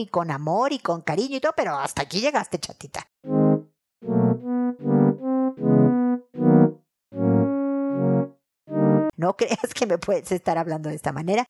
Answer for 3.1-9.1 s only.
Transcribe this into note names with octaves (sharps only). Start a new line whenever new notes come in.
D#3 G#3 C4
B2 F#3 A3 A#3
B3
D3 G3 A#3 B3
C4
C#3 E3 G#3 B3
D#3 F#3 A#3 B3
A2 F#3 A#3 C#4
C#3 F#3 A#3
D3 G3 A#3 D#4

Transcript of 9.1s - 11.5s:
No creas que me puedes estar hablando de esta manera.